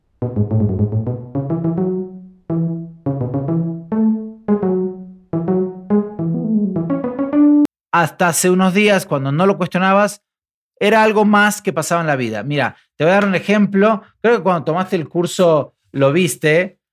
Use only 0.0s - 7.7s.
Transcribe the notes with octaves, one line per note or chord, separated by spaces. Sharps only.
B2
G#2
A2
G#2
F#2
G#2
A2
B2
C#3
E3
E3
F#3
E3
C#3
B2
C#3
E3
A3
G#3
F#3
E3
F#3
G#3
E3
B3
A3
G#3
F#3
E3
C#4
B3
C#4
D4